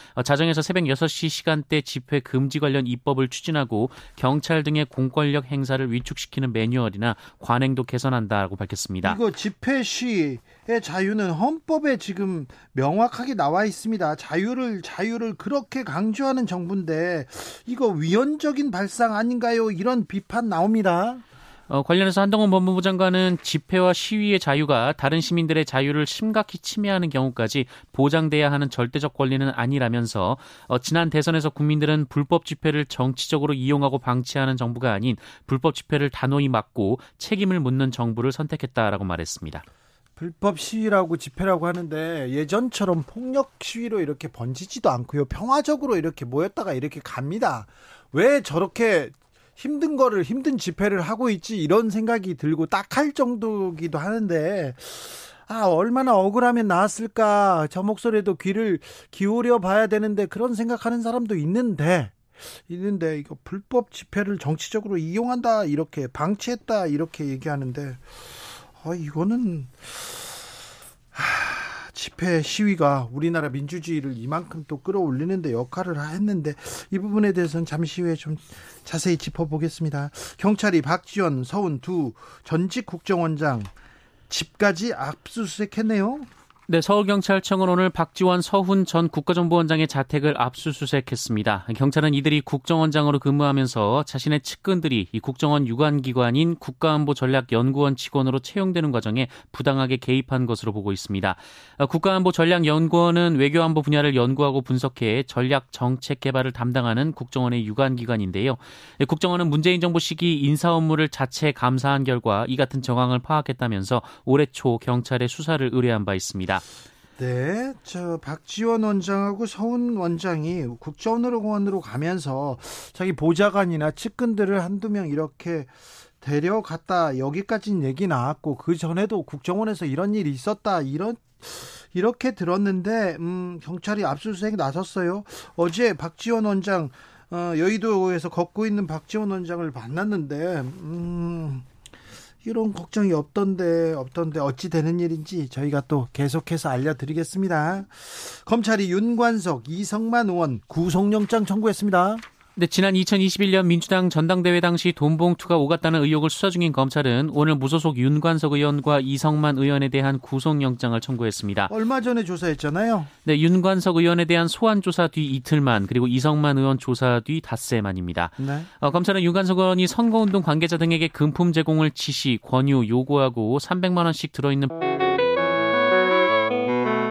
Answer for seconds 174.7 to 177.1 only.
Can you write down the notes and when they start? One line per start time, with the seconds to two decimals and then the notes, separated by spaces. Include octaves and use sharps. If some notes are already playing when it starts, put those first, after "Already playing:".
Already playing: E3
174.80 C#3 F#4
174.97 F2 F#4
175.16 F2 B4
175.35 E3 C#5
175.54 A2
175.73 B3
175.91 F#3
176.09 E4
176.29 A2
176.48 B3
176.66 B2
176.84 A3